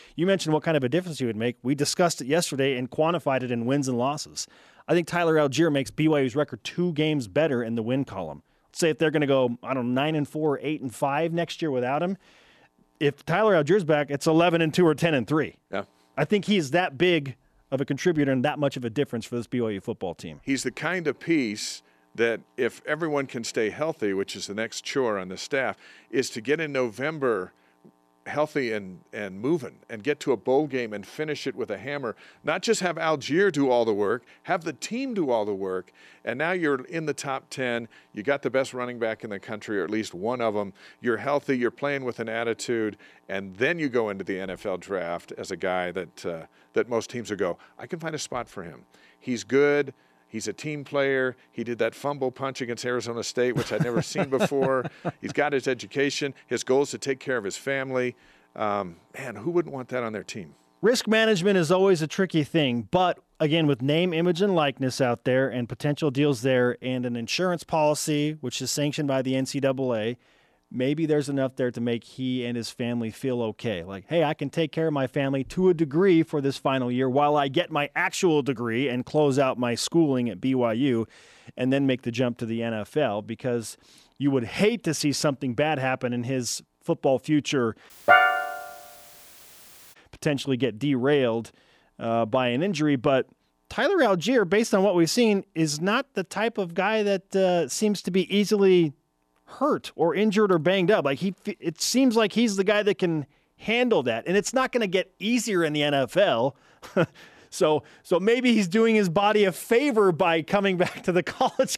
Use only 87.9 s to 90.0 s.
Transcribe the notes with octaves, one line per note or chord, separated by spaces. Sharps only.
D5 F5 F#5